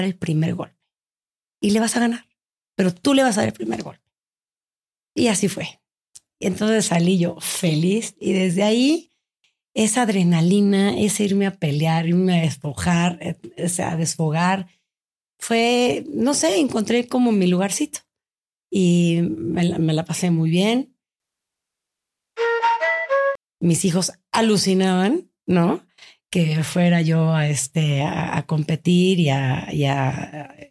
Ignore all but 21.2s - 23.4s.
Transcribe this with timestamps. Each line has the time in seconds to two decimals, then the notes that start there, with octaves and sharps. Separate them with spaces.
22.38 A#4
22.61 A#5
22.80 E5
23.09 C#5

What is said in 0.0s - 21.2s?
el primer golpe y le vas a ganar, pero tú le vas a dar el primer golpe. Y así fue. Entonces salí yo feliz y desde ahí esa adrenalina, ese irme a pelear, irme a desfogar, a desfogar, fue, no sé, encontré como mi lugarcito y me la, pasé muy bien.